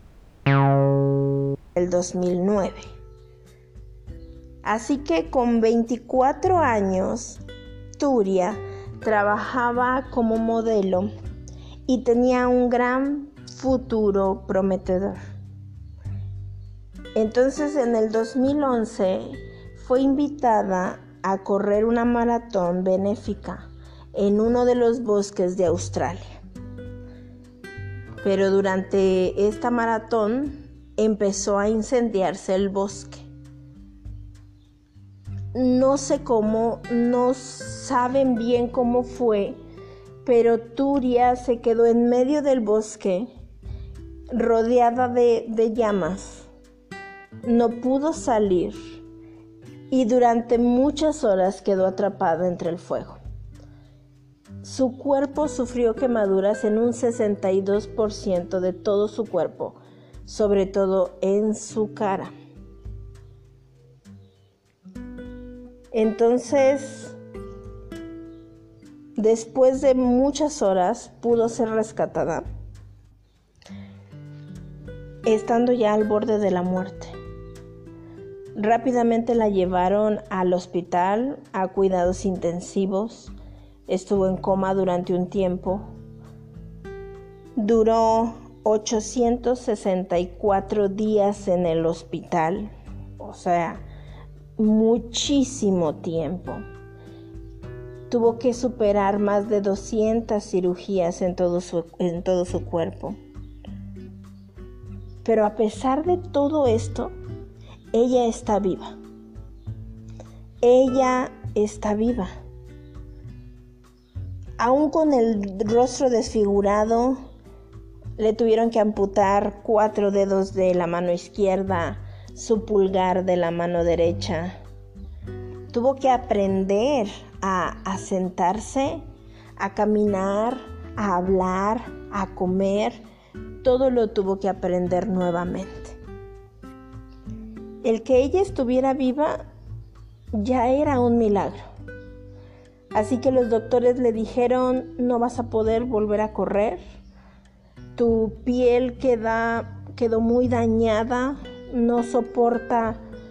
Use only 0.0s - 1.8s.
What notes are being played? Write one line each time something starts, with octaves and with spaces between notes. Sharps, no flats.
C#3